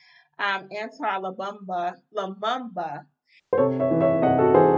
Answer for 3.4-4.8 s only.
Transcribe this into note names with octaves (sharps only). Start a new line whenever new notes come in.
C5
C3 A4 C#5
C#5 E5
E3
C#5 E5
C3 D#5 F#5
F#4 A4
E3 G#4 C5